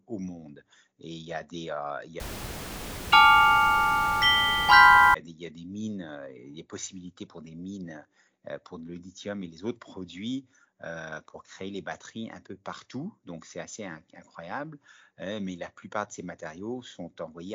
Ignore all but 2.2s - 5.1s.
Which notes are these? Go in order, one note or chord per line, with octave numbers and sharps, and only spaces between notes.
G#5 A5 D6 F6 C#7 F7
B6 G7
G#5 B5 C6 F6 G6 B6